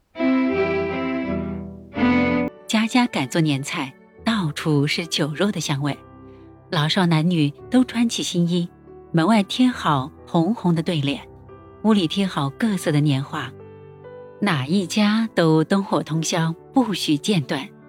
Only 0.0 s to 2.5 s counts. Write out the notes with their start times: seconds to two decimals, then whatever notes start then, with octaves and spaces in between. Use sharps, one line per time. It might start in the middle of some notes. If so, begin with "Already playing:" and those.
0.15 C4 E4
0.52 F2 E3 G3 E4 G4
0.88 C4 E4
1.24 E2 B2 G3
1.96 F2 C3 F3 A3 B3 D4